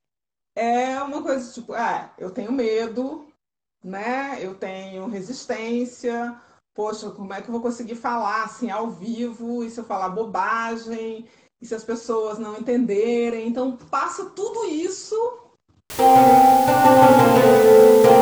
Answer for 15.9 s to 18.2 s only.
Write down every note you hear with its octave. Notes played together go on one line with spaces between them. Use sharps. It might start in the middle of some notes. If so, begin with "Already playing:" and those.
A#3 C4
B3 C#4
C4 D4
C4 D4
C4
B3 C#4
A#3 C4
A3 B3
A#3 C4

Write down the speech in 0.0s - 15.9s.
é uma coisa tipo, ah, eu tenho medo, né? Eu tenho resistência. Poxa, como é que eu vou conseguir falar assim ao vivo? E se eu falar bobagem? E se as pessoas não entenderem? Então, passa tudo isso,